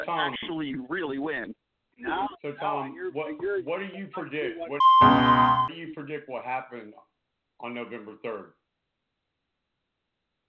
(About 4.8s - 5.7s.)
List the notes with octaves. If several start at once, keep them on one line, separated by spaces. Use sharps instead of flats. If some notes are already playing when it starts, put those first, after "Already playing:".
Already playing: C6
C#2 B2 G#3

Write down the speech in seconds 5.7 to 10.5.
do you predict will happen on November third?